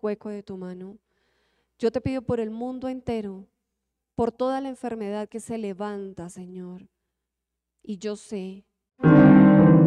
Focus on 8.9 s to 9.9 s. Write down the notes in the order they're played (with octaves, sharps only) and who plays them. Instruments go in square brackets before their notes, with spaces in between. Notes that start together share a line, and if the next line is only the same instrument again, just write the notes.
[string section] D3 G3 C4 [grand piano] D#3
[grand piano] E3